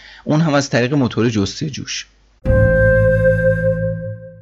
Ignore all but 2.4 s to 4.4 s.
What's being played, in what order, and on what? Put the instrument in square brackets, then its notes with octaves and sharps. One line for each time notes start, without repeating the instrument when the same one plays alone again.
[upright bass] A1 G#2 [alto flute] C5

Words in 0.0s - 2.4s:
اون هم از طریق موتور جستجوش.